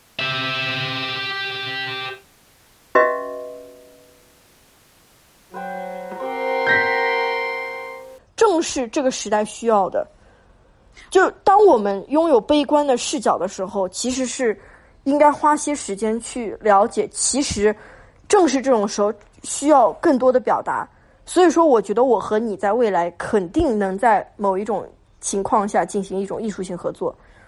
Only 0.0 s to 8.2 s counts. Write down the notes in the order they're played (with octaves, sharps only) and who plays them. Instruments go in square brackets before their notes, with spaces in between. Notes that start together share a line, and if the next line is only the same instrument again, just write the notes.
[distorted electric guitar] G4 E5
[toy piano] C#4 F#4 G4 B4 D#5 E5
[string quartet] F#3 [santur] B4 C5 G5
[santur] C4 G4 [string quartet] F#4 A#4 G5 [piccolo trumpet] C6
[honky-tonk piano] G6 A#6 B6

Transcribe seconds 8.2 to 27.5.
正是这个时代需要的。就当我们拥有悲观的视角的时候，其实是应该花些时间去了解，其实正是这种时候需要更多的表达。所以说，我觉得我和你在未来肯定能在某一种情况下进行一种艺术性合作，